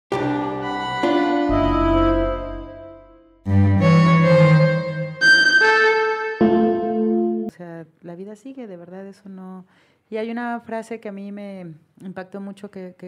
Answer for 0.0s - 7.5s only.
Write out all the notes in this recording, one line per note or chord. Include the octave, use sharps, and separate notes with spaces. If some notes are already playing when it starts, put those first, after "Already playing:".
C2 G2 D4 G4
F#5 B5
D4 F4
F#1 E4 D#5
C5
G2 G3
E3 C#5
D#3 C5
G6
A4
A3 F4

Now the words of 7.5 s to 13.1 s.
sea, la vida sigue, de verdad, eso no... Y hay una frase que a mí me impactó mucho que,